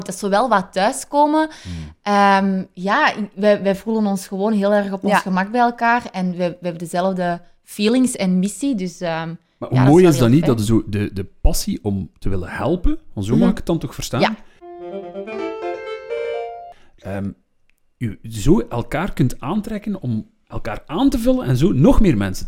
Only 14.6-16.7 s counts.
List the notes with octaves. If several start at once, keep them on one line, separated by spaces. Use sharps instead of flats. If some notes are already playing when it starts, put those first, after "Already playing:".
Already playing: F4
F3
G3
F3
G3
A3
G4
E4 A4
F4 C5
C5
A4
A#4 D5
C5
D5
F5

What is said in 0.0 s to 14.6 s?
Dat is zowel wat thuiskomen... Ehm, ja, wij, wij voelen ons gewoon heel erg op ons Ja. gemak bij elkaar. En we, we hebben dezelfde feelings en missie. Dus ehm, Maar Ja, hoe dat mooi is is wel dat niet, dat zo de, de passie om te willen helpen, want zo Mhm. mag ik het dan toch verstaan, Ja.